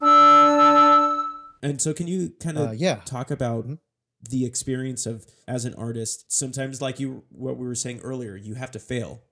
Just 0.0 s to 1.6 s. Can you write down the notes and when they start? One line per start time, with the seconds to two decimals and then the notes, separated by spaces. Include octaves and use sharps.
0.01 D4 E6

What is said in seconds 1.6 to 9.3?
And so can you kind of Uh, yeah. talk about Mhm. The experience of as an artist? Sometimes, like you, what we were saying earlier, you have to fail.